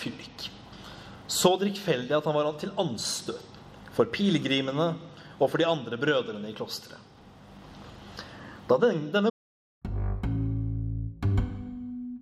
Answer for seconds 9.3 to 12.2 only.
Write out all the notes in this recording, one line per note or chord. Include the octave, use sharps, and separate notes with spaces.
G1
A1
G2
B3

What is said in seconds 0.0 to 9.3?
fyllik. Så drikkfeldig at han var til anstøt for pilegrimene og for de andre brødrene i klosteret. Da denne